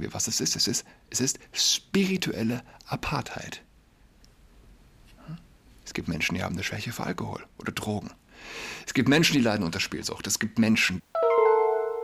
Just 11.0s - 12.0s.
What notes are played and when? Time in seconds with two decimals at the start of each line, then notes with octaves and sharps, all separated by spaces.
11.15 E5
11.23 A#4
11.30 C6
11.38 A4
11.45 F#5